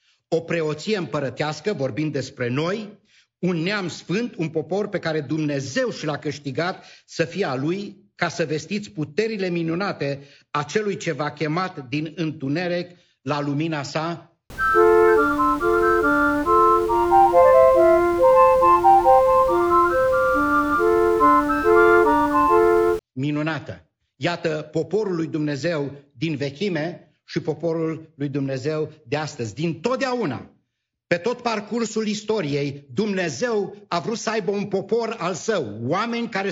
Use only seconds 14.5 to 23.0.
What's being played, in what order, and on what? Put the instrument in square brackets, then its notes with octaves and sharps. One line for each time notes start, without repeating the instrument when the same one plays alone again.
[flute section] E6 G6
F4 A4
G6
D4 D6 F6
D6
C6 E6
F4 A4 D6 F6
F6
E6 G6
D4 D6 F6
F4 A4 C6 E6
F4 A#5 D6
G5 A#5
A#5
C5 F5 A5
D5
E5
F4 E5
C5 A#5
A5 C6
F4 A5 C6
G5 A#5
A5
C5 G5 A#5
A5 C6
F4 A#5 D6
D6
C6 E6
F6
C5 E6 G6
D6 F6
D4
F4 A4
D4 C6 E6
E6 G6
F4 A4
D6 F6
D4 A#5 D6
D6
A5 C6
F4 A4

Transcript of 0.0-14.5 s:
o preoție împărătească, vorbind despre noi, un neam sfânt, un popor pe care Dumnezeu și l-a câștigat să fie a lui, ca să vestiți puterile minunate a celui ce v-a chemat din întuneric la lumina sa